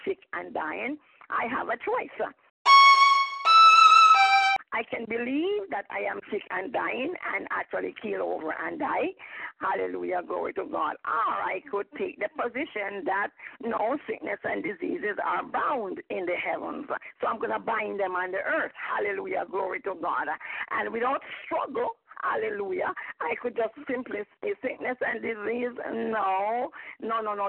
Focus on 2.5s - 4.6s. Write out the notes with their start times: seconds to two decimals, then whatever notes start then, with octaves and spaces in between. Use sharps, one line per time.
2.66 C#6
3.46 E6
4.16 G5